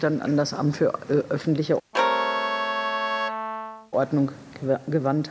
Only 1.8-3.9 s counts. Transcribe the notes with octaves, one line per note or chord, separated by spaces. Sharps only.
G3 A3 C4 A#4 C#5